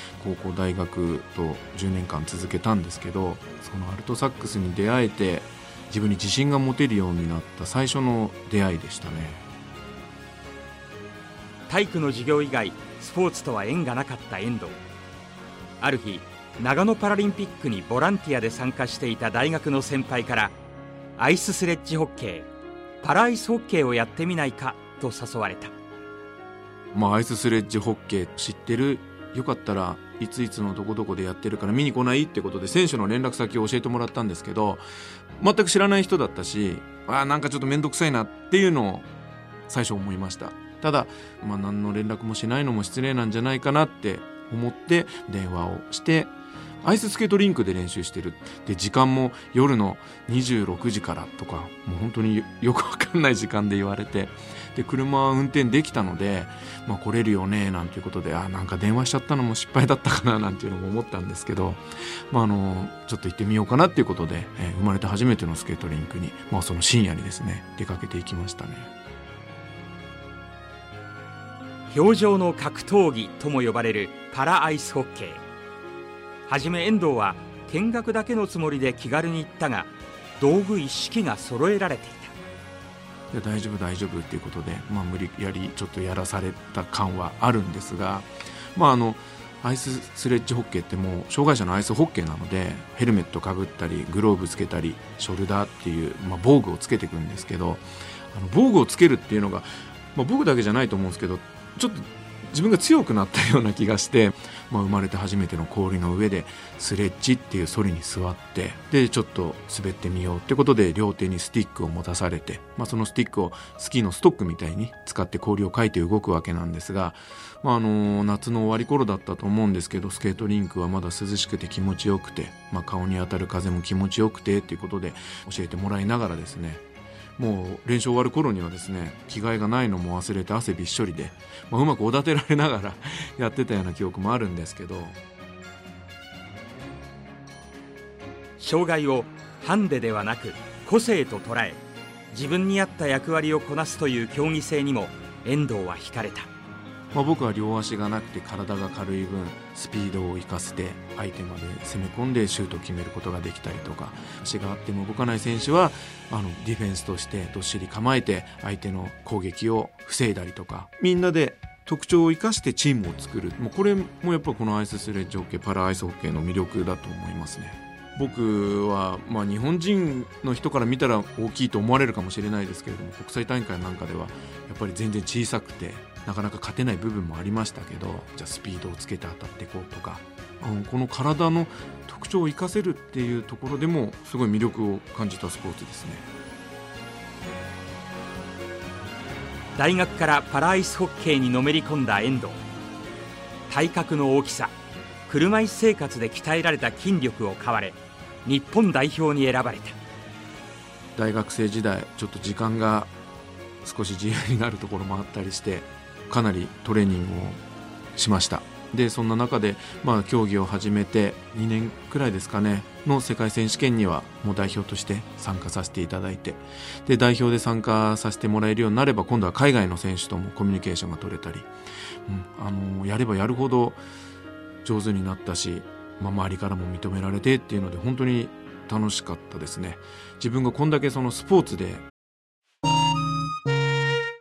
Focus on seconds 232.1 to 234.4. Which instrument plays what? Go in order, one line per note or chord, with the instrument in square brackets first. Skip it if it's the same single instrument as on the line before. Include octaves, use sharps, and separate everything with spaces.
[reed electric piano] C2 D#3 C#4 [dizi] A#5
[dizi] D#6
[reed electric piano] C#3 [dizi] A#4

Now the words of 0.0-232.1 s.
高校大学と 10年間続けたんですけどそのアルトサックスに出会えて 自分に自信が持てるようになった最初の出会いでしたね。体育の授業以外スポーツとは縁がなかった遠藤。ある日長野パラリンピックにボランティアで参加していた大学の先輩からアイススレッジホッケーパラアイスホッケーをやってみないかと誘われた。まあアイススレッジホッケー知ってる？よかったらいついつのどこどこでやってるから見に来ないってことで選手の連絡先を教えてもらったんですけど全く知らない人だったしあなんかちょっと面倒くさいなっていうのを最初思いました。ただ、まあ、何の連絡もしないのも失礼なんじゃないかなって思って電話をしてアイススケートリンクで練習してる。で時間も夜の 26時からとかもう本当によくわかんない時間で言われて で車運転できたので、まあ、来れるよねなんていうことであなんか電話しちゃったのも失敗だったかななんていうのも思ったんですけど、まあ、あのちょっと行ってみようかなっていうことで、えー、生まれて初めてのスケートリンクに、まあ、その深夜にですね出かけていきましたね。表情の格闘技とも呼ばれるパラアイスホッケーはじめ遠藤は見学だけのつもりで気軽に行ったが道具一式が揃えられていで大丈夫大丈夫っていうことで、まあ、無理やりちょっとやらされた感はあるんですが、まあ、あのアイススレッジホッケーってもう障害者のアイスホッケーなのでヘルメットかぶったりグローブつけたりショルダーっていう、まあ、防具をつけていくんですけどあの防具をつけるっていうのが、まあ、僕だけじゃないと思うんですけどちょっと自分が強くなったような気がして、まあ、生まれて初めての氷の上でスレッジっていうソリに座ってでちょっと滑ってみようってことで両手にスティックを持たされて、まあ、そのスティックをスキーのストックみたいに使って氷をかいて動くわけなんですが、まあ、あの夏の終わり頃だったと思うんですけどスケートリンクはまだ涼しくて気持ちよくて、まあ、顔に当たる風も気持ちよくてっていうことで教えてもらいながらですねもう練習終わる頃にはですね着替えがないのも忘れて汗びっしょりで、まあ、うまくおだてられながらやってたような記憶もあるんですけど障害をハンデではなく個性と捉え自分に合った役割をこなすという競技性にも遠藤は惹かれた。まあ、僕は両足がなくて体が軽い分スピードを生かして相手まで攻め込んでシュートを決めることができたりとか足があっても動かない選手はあのディフェンスとしてどっしり構えて相手の攻撃を防いだりとかみんなで特徴を生かしてチームを作るもうこれもやっぱこのアイススレッジホッケーパラアイスホッケーの魅力だと思いますね。僕は、まあ、日本人の人から見たら大きいと思われるかもしれないですけれども国際大会なんかではやっぱり全然小さくてなかなか勝てない部分もありましたけどじゃあスピードをつけて当たっていこうとか。この体の特徴を生かせるっていうところでもすごい魅力を感じたスポーツですね。大学からパラアイスホッケーにのめり込んだ遠藤。体格の大きさ車椅子生活で鍛えられた筋力を買われ日本代表に選ばれた。大学生時代ちょっと時間が少し自由になるところもあったりしてかなりトレーニングをしました。でそんな中で、まあ、競技を始めて2年くらいですかねの世界選手権にはもう代表として参加させていただいて で代表で参加させてもらえるようになれば今度は海外の選手ともコミュニケーションが取れたり、うん、あのやればやるほど上手になったし、まあ、周りからも認められてっていうので本当に楽しかったですね。自分がこんだけそのスポーツで